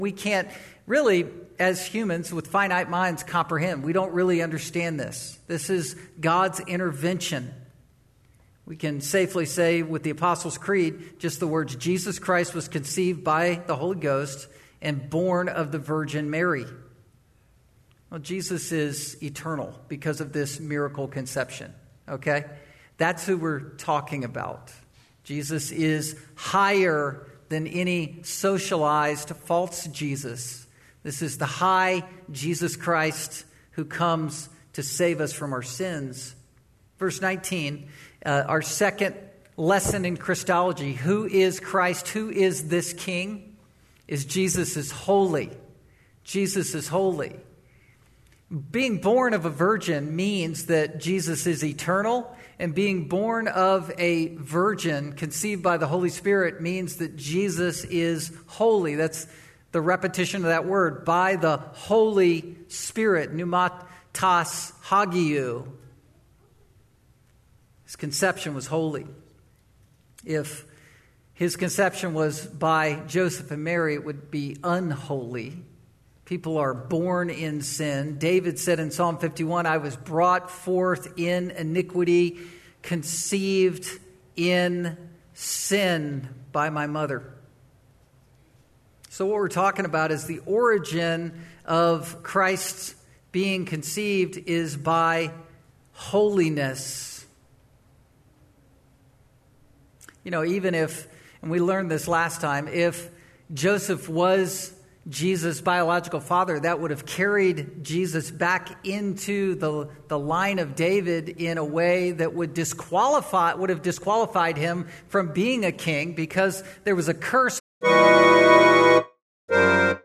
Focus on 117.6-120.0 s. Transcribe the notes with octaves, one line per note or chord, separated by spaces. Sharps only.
A#2 E3 G3 B4 D#5 C#6
F#2 F3 G3 A#4 C5